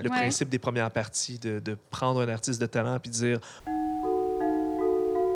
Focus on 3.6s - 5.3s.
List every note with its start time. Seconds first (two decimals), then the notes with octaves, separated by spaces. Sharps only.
3.67 D#4 F#5
4.03 F#4 A4
4.41 D#4 F5
4.78 F#4 A4
5.15 F#4 F5